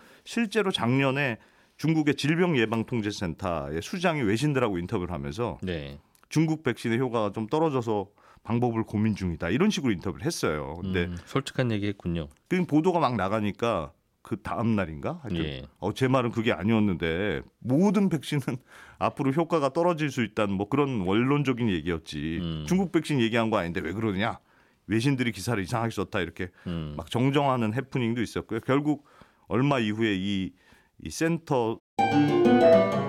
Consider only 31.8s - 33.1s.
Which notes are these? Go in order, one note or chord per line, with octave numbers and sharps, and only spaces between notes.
G5
D3
F4
B3
E5
G3
C#3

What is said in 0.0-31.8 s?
실제로 작년에 중국의 질병예방통제센터의 수장이 외신들하고 인터뷰를 하면서 네. 중국 백신의 효과가 좀 떨어져서 방법을 고민 중이다 이런 식으로 인터뷰를 했어요. 근데 음, 솔직한 얘기 했군요. 그 보도가 막 나가니까 그 다음 날인가? 하여튼 예. 어, 제 말은 그게 아니었는데 모든 백신은 앞으로 효과가 떨어질 수 있다는 뭐 그런 원론적인 얘기였지. 음. 중국 백신 얘기한 거 아닌데 왜 그러느냐? 외신들이 기사를 이상하게 썼다 이렇게 음. 막 정정하는 해프닝도 있었고요. 결국 얼마 이후에 이, 이 센터